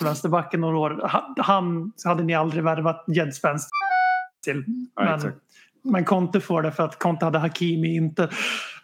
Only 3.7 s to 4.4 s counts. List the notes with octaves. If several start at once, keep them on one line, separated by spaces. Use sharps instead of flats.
D6
G5
F#5